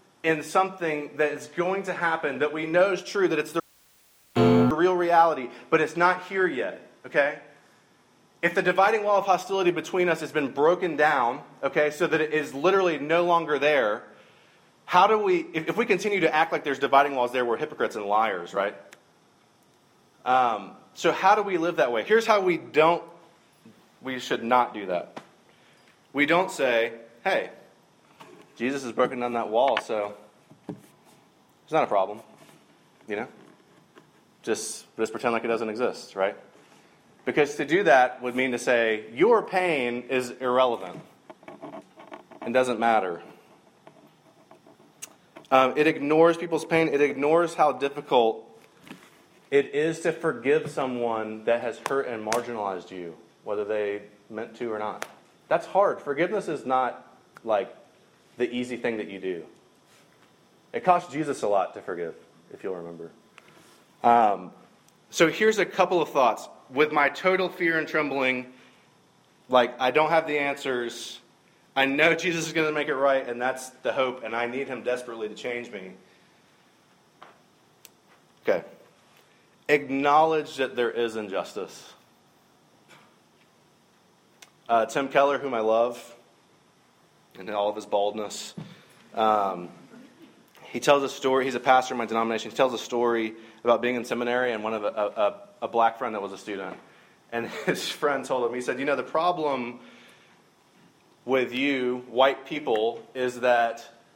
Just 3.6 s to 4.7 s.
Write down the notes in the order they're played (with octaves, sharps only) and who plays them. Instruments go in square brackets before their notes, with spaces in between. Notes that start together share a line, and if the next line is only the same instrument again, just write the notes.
[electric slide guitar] B2 [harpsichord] F3 G#3 [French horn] A4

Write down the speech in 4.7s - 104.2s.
real reality, but it's not here yet? Okay? If the dividing wall of hostility between us has been broken down, okay, so that it is literally no longer there, how do we, if, if we continue to act like there's dividing walls there, we're hypocrites and liars, right? Um, so, how do we live that way? Here's how we don't, we should not do that. We don't say, hey, Jesus has broken down that wall, so it's not a problem. You know? Just, just pretend like it doesn't exist, right? Because to do that would mean to say, your pain is irrelevant and doesn't matter. Um, it ignores people's pain, it ignores how difficult it is to forgive someone that has hurt and marginalized you, whether they meant to or not. That's hard. Forgiveness is not like the easy thing that you do. It cost Jesus a lot to forgive, if you'll remember. Um, so here's a couple of thoughts with my total fear and trembling, like I don't have the answers. I know Jesus is going to make it right, and that's the hope, and I need him desperately to change me. Okay. Acknowledge that there is injustice. Uh, Tim Keller, whom I love, and all of his baldness, um, he tells a story. He's a pastor in my denomination. He tells a story about being in seminary and one of a, a, a black friend that was a student. And his friend told him, he said, You know, the problem with you, white people, is that